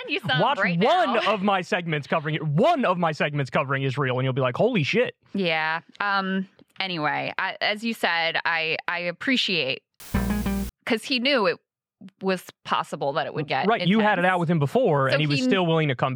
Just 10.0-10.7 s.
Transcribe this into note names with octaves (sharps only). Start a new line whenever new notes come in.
A#1 A#2 G3
G#3
G3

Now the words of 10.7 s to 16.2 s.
because he knew it was possible that it would get right. You had it out with him before, So and he was still willing to come